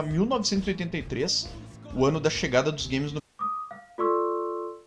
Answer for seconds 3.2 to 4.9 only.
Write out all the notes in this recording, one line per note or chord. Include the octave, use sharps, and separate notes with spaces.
D6 D#6
F5
F4 A4 D5 C6 C#6 E6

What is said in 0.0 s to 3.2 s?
1983, o ano da chegada dos games no